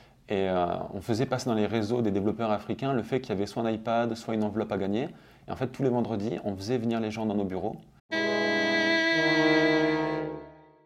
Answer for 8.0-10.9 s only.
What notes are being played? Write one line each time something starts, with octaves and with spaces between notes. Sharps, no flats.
G2 B2 G#3 E4
D2 D#3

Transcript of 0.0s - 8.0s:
et on faisait passer dans les réseaux des développeurs africains le fait qu'il y avait soit un iPad, soit une enveloppe à gagner. Et en fait, tous les vendredis, on faisait venir les gens dans nos bureaux